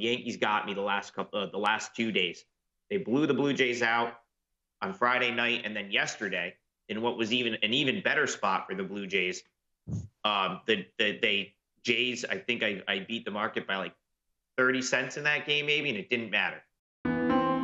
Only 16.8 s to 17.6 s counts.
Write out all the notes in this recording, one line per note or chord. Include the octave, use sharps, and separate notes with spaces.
E3 B3
C4